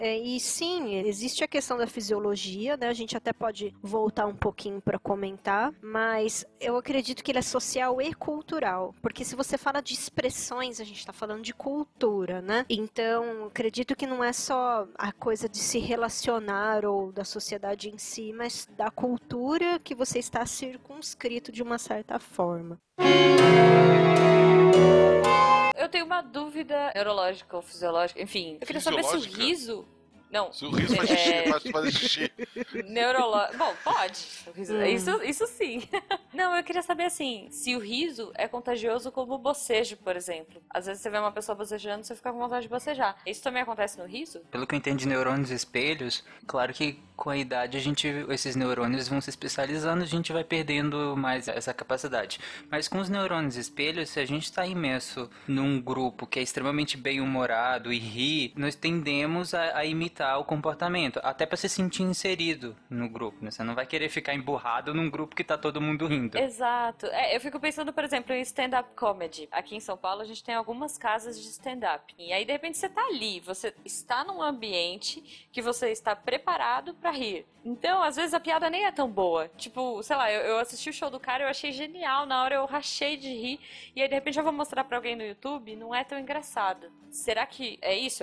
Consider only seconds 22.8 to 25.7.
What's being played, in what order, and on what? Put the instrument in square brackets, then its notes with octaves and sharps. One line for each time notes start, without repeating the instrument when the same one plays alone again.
[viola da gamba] D3 C#4 F4 [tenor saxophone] F#4
[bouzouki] C#3 C4 F5 [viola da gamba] E3 G#4 [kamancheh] A#3
[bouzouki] A#3 D#4 [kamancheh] E5
[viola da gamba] E2 [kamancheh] A#4 [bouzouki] C#5 D5
[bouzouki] B3 [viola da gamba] C5 [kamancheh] G#5 C6